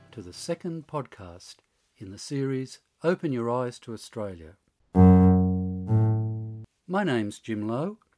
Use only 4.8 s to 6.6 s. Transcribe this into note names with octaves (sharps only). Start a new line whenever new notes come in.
F#2
A2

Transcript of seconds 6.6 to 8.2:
My name's Jim Lowe,